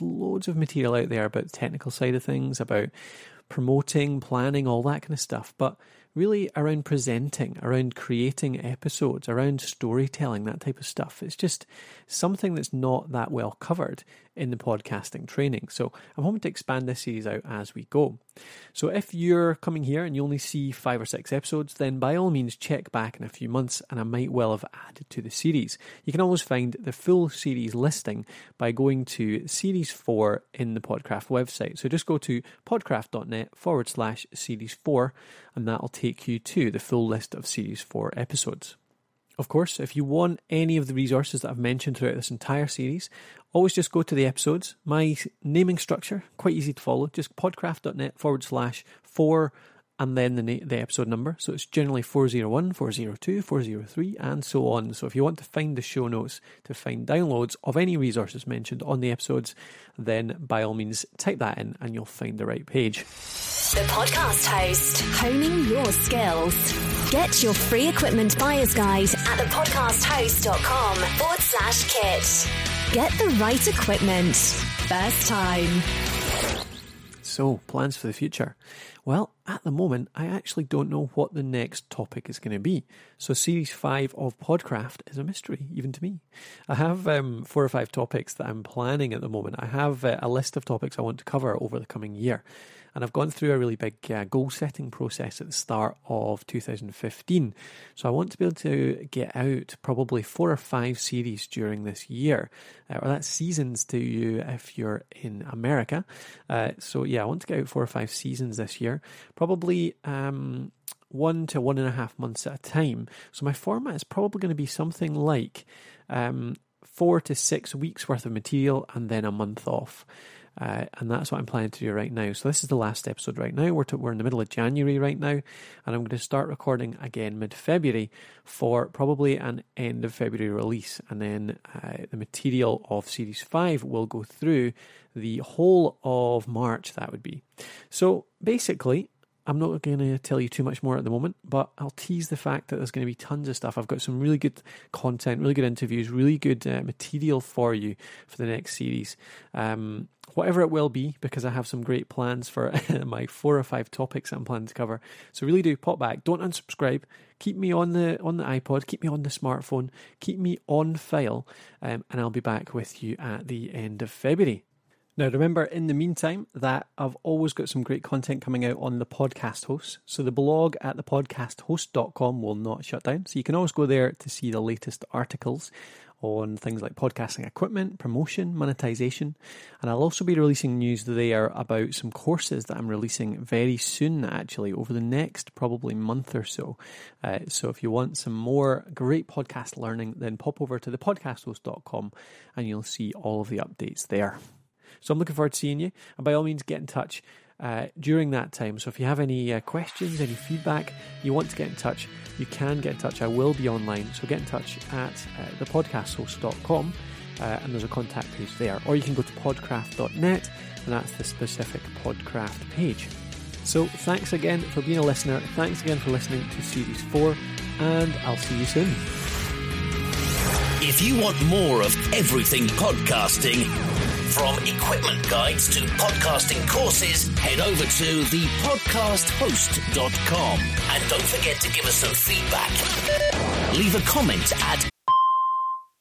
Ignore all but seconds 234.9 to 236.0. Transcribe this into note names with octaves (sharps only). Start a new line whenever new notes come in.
C6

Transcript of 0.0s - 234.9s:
loads of material out there about the technical side of things, about promoting, planning, all that kind of stuff. But really around presenting, around creating episodes, around storytelling, that type of stuff. It's just something that's not that well covered in the podcasting training. So I'm hoping to expand this series out as we go. So if you're coming here and you only see five or six episodes, then by all means check back in a few months and I might well have added to the series. You can always find the full series listing by going to series four in the Podcraft website. So just go to podcraft.net forward slash series four and that'll take you to the full list of series four episodes. Of course, if you want any of the resources that I've mentioned throughout this entire series, always just go to the episodes. My naming structure, quite easy to follow, just podcraft.net forward slash four and then the, na- the episode number. So it's generally 401, 402, 403, and so on. So if you want to find the show notes to find downloads of any resources mentioned on the episodes, then by all means type that in and you'll find the right page. The podcast host, honing your skills. Get your free equipment buyer's guide at thepodcasthost.com forward slash kit. Get the right equipment. First time. So, plans for the future. Well, at the moment, I actually don't know what the next topic is going to be. So, series five of Podcraft is a mystery, even to me. I have um, four or five topics that I'm planning at the moment. I have uh, a list of topics I want to cover over the coming year. And I've gone through a really big uh, goal setting process at the start of 2015. So, I want to be able to get out probably four or five series during this year. Uh, or that's seasons to you if you're in America. Uh, so, yeah, I want to get out four or five seasons this year probably um, one to one and a half months at a time. So my format is probably going to be something like um, four to six weeks worth of material and then a month off. Uh, and that's what I'm planning to do right now. So this is the last episode right now. We're to, we're in the middle of January right now, and I'm going to start recording again mid February for probably an end of February release, and then uh, the material of Series Five will go through the whole of March. That would be. So basically, I'm not going to tell you too much more at the moment, but I'll tease the fact that there's going to be tons of stuff. I've got some really good content, really good interviews, really good uh, material for you for the next series. Um, whatever it will be, because I have some great plans for my four or five topics I'm planning to cover. So really do pop back. Don't unsubscribe. Keep me on the on the iPod. Keep me on the smartphone. Keep me on file, um, and I'll be back with you at the end of February. Now, remember, in the meantime, that I've always got some great content coming out on the podcast host. So the blog at thepodcasthost.com will not shut down. So you can always go there to see the latest articles on things like podcasting equipment, promotion, monetization. And I'll also be releasing news there about some courses that I'm releasing very soon, actually, over the next probably month or so. Uh, so if you want some more great podcast learning, then pop over to thepodcasthost.com and you'll see all of the updates there. So I'm looking forward to seeing you. And by all means, get in touch uh, during that time. So if you have any uh, questions, any feedback, you want to get in touch, you can get in touch. I will be online. So get in touch at uh, thepodcasthost.com uh, and there's a contact page there. Or you can go to podcraft.net and that's the specific Podcraft page. So thanks again for being a listener. Thanks again for listening to Series 4 and I'll see you soon. If you want more of everything podcasting, from equipment guides to podcasting courses, head over to thepodcasthost.com. And don't forget to give us some feedback. leave a comment at